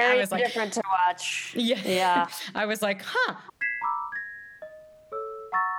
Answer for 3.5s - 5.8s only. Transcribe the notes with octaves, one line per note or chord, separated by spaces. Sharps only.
G#6 B6 C7 E7
A#5 B5 D6 E6
G#6 A#6
D#5
A4 C#5 E6
F#5 A#5 C#6 E6 A6 A#6